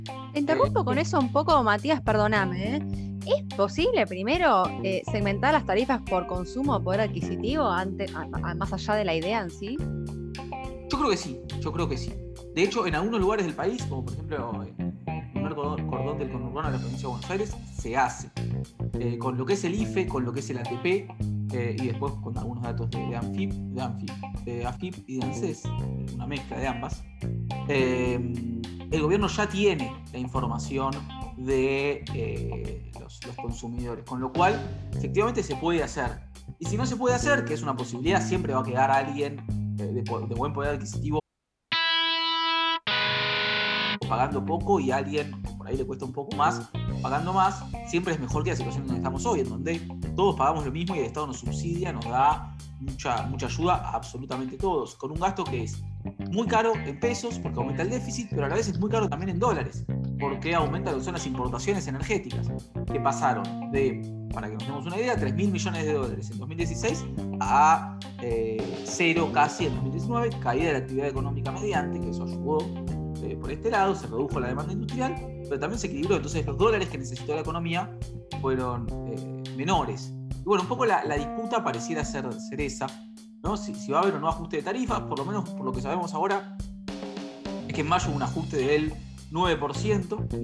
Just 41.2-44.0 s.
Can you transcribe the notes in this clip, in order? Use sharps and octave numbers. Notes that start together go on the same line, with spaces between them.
E4
G#3 B4